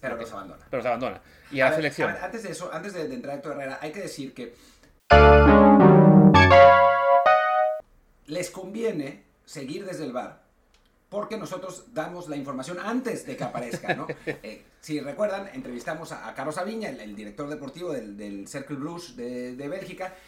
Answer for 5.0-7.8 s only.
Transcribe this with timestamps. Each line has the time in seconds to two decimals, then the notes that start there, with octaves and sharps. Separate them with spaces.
5.10 D2 A4 D5 F5 F#6 D#7
5.46 G#3 C#4 D4
5.80 D#3 F#3 G3
6.34 F#2 A5 D6 G#6 C#7
6.50 C#5 F5 B5
7.26 D#5 F#5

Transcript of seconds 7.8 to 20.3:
les conviene seguir desde el bar. Porque nosotros damos la información antes de que aparezca, ¿no? Eh, si recuerdan, entrevistamos a, Carlos Aviña, el, director deportivo del, Cercle Bruges de, Bélgica,